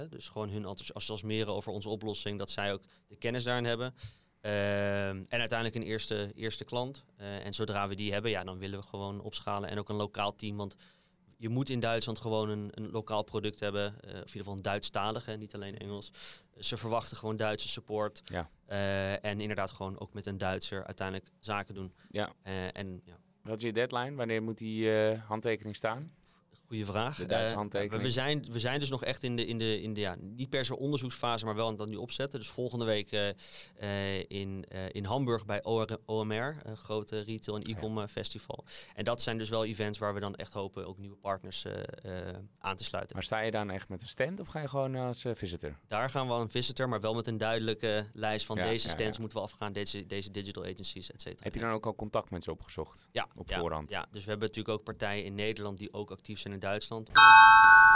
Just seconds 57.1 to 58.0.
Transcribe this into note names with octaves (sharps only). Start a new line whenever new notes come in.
A5 C#6 E6 F#6 G6
F#6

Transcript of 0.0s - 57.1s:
Hè. Dus gewoon hun enthousi- enthousiasmeren over onze oplossing. Dat zij ook de kennis daarin hebben. Ehm, en uiteindelijk een eerste, eerste klant. Eh, en zodra we die hebben, ja, dan willen we gewoon opschalen. En ook een lokaal team. Want je moet in Duitsland gewoon een, een lokaal product hebben. eh, of in ieder geval een Duitsstalig, hè, niet alleen Engels. Ze verwachten gewoon Duitse support. Ja. Eh, en inderdaad gewoon ook met een Duitser uiteindelijk zaken doen. Ja, Eh, en ja, wat is je deadline? Wanneer moet die eh, handtekening staan? Goeie vraag. De Duitse Eh, handtekening. we, zijn, we zijn dus nog echt in de, in de, in de ja, niet per se onderzoeksfase, maar wel aan het nu opzetten. Dus volgende week eh, eh, in, in Hamburg bij OMR, een grote retail en e-com eh, festival. En dat zijn dus wel events waar we dan echt hopen ook nieuwe partners aan te sluiten. Maar sta je dan echt met een stand of ga je gewoon als visitor? Daar gaan we een visitor, maar wel met een duidelijke lijst van Ja, deze stands moeten we afgaan, deze, deze digital agencies, et cetera. Heb je dan ook al contact met ze opgezocht? ja, op ja, voorhand? Ja, dus we hebben natuurlijk ook partijen in Nederland die ook actief zijn in Duitsland,